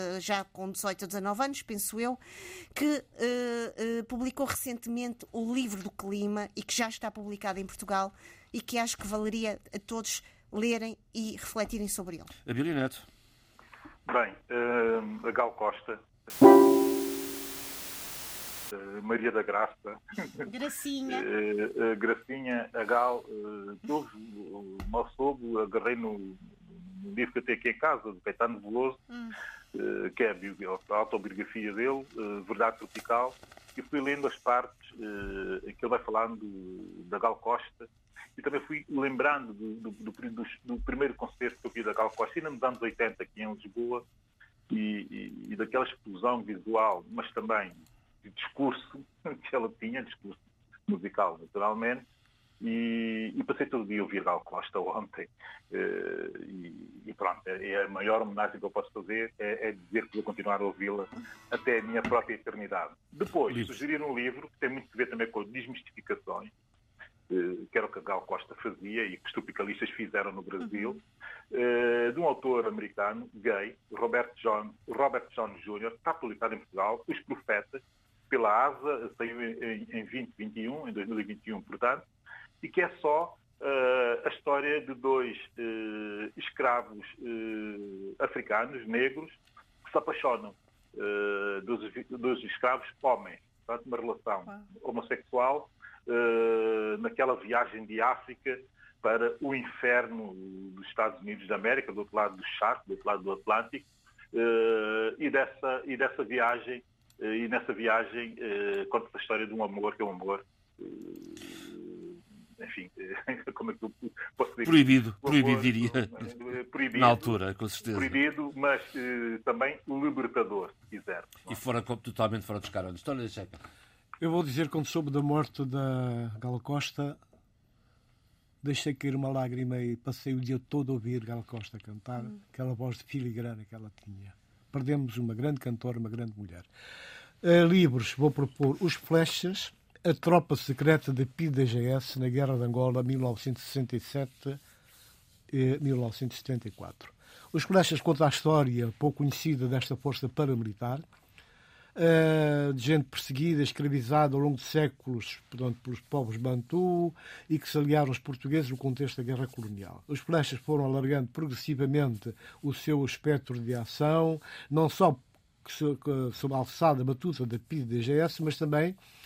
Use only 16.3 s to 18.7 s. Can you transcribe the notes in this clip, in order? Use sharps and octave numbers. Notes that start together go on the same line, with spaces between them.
C#4 E4 F4 G4 G5 B5